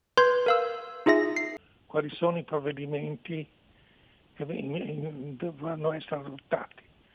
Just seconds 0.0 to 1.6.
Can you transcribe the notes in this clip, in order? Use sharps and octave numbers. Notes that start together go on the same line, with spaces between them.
B4 C6 G6 G#6
A#4 F5 E6
D#4 F4 G#4 E5 A#6
C7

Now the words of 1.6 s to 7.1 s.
quali sono i provvedimenti che dovranno essere adottati.